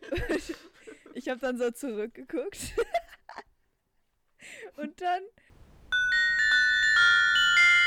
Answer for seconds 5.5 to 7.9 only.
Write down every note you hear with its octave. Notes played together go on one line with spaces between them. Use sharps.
F#6
A#6
A6
F#6
A6
F6
F#7
C7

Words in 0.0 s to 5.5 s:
ich habe dann so zurückgeguckt. Und dann